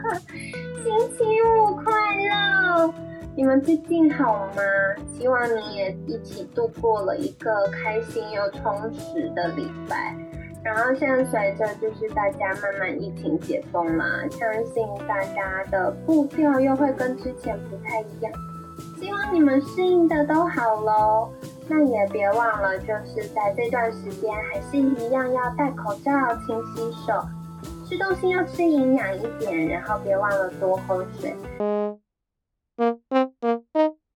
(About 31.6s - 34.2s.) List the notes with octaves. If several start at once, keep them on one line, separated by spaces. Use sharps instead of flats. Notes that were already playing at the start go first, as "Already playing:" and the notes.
Already playing: G#3
A#3
C4
A#3
D#4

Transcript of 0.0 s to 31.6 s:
星期五快乐！你们最近好吗？希望你也一起度过了一个开心又充实的礼拜。然后现在随着就是大家慢慢疫情解封嘛，相信大家的步调又会跟之前不太一样。希望你们适应的都好喽，那也别忘了，就是在这段时间还是一样要戴口罩、勤洗手，吃东西要吃营养一点，然后别忘了多喝水。